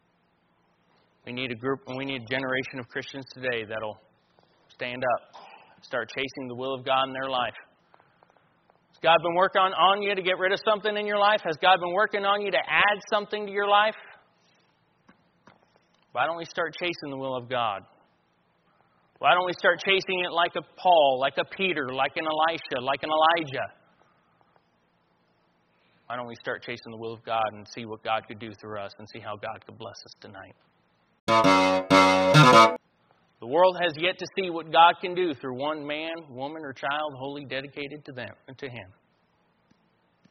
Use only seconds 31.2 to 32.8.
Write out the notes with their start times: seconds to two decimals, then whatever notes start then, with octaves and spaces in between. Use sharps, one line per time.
31.28 A2
31.44 F#2
31.90 F#2
32.34 D3
32.43 B2
32.53 A2